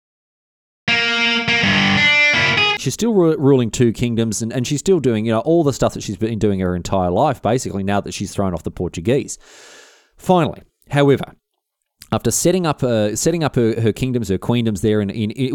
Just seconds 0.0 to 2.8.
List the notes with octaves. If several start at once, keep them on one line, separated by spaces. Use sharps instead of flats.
A#3
A#3
G2 D3
D4
A#3 E4
G#4